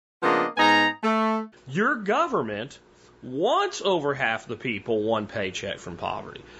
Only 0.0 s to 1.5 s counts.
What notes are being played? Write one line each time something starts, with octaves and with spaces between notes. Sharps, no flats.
C#3 F3 A#3 B3 D4 D#5
G#2 B3 D#4 G#5 A#5
A3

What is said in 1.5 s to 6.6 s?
Your government wants over half the people one paycheck from poverty.